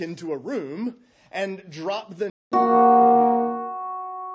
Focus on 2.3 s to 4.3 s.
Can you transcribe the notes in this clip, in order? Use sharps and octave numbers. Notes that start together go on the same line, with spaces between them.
A#3 F#4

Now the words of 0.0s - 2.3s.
into a room and drop the